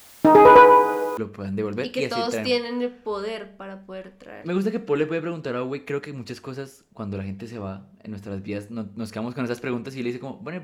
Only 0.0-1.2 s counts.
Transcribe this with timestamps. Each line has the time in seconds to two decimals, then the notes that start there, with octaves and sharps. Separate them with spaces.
0.25 D#4
0.35 G#4
0.45 B4
0.56 B4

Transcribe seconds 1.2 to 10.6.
lo puedan devolver. Y que así todos traen- tienen el poder para poder traer. Me gusta que Paul le puede preguntar a Uwe, creo que muchas cosas, cuando la gente se va en nuestras vidas, no- nos quedamos con esas preguntas y le dice como, bueno,